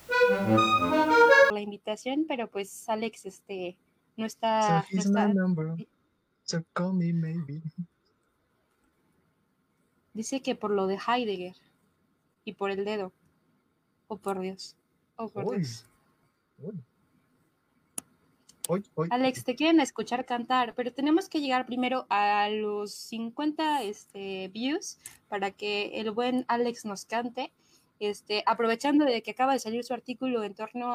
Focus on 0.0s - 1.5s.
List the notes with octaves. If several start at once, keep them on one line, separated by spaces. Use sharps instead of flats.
B4
G3
A2
D#6
F2
D#4
A#4
C#5